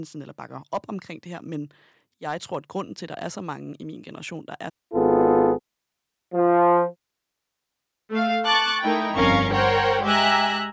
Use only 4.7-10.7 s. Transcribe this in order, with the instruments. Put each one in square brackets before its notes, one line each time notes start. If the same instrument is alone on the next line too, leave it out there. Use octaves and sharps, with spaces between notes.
[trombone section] G#1 B3 F4 G#4 A4
F3
[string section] A3 F5
A5 C#6 D6 F#6 A6
A3 D#4 E4 A#4 G5
G1 F2 C#4 A#4 F5 C#6
A#4 C5 C#5 F#5 G5
G#3 G4 E5 G#5 A#5 F#6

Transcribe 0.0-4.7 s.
sådan, eller bakker op omkring det her, men jeg tror, at grunden til, at der er så mange i min generation, der er